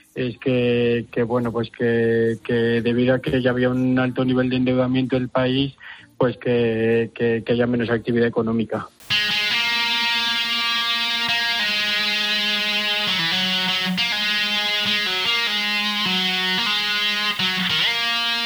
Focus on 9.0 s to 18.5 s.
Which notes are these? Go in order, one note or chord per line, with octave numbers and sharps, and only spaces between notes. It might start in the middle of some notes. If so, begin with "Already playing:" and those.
G#3
G#3
A#3
A#3
G#3
F#3
E3
F#3
F#3
A#3
G#3
G#3
F#3
A#3
G#3
F#3
A#3
G#3
F#3
D#3
A#3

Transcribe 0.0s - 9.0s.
es que, que bueno, pues que, que, debido a que ya había un alto nivel de endeudamiento del país, pues que, que, haya menos actividad económica.